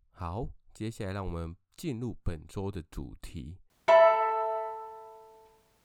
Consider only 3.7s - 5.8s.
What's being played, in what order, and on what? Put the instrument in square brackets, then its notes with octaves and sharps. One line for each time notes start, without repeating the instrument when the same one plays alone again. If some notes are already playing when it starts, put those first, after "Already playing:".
[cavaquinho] A4 E5 B5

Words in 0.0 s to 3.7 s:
好，接下来让我们进入本周的主题。